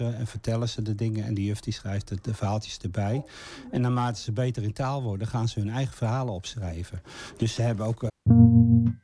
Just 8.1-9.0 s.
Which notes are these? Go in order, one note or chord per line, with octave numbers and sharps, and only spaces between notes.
F#2 A#2 A#3